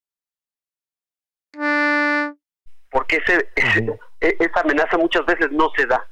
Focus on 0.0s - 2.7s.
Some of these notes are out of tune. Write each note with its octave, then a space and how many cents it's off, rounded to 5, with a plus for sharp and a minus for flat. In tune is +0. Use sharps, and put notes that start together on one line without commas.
D4 +0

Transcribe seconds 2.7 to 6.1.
porque ese, e, esa amenaza muchas veces no se da.